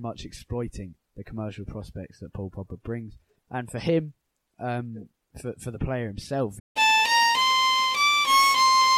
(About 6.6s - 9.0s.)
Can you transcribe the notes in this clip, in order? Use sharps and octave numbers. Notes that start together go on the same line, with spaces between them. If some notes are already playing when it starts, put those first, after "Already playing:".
A5
A#5
C6
D6
C#6
C6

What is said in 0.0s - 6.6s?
much exploiting the commercial prospects that Paul Pogba brings. And for him, um, for, for the player himself,